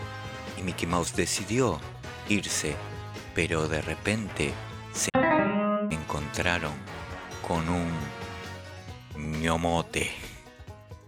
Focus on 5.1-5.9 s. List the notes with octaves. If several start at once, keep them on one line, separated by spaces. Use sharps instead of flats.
C4
E4
D#4
G3
G#3